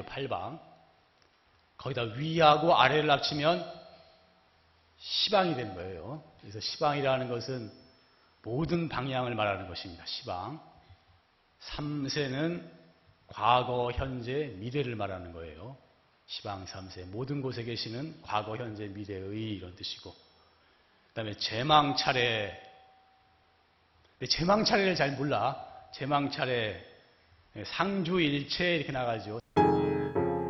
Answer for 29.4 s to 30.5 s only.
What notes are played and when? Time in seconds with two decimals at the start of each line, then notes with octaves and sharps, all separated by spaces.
29.56 F1 F2 D#3 G#3 G#5
30.15 F2 C#3 F3